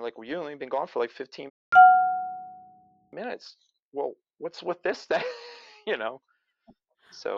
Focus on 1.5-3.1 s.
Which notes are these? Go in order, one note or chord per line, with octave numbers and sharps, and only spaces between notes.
F#5 F6